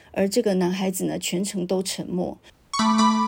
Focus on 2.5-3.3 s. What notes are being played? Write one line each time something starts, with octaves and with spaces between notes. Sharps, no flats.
C#6
A3 B5 D6
A3 B5 D6